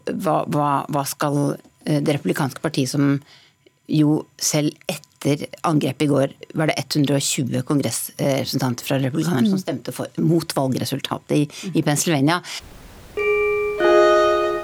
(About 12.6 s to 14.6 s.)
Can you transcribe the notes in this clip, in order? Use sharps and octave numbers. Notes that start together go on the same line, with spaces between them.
G#4 D7
F4 G#4 D#5 F#6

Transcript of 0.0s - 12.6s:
hva, hva, hva, skal eh, det republikanske partiet, som jo selv etter angrepet i går var det 120 kongressrepresentanter fra republikanerne som stemte for, mot valgresultatet i, i, Pennsylvania.